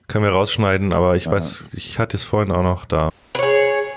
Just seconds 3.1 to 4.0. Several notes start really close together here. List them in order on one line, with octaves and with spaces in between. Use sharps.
B4 C#5 G#4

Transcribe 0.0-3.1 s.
Können wir rausschneiden, aber ich ja. weiß, ich hatte es vorhin auch noch da.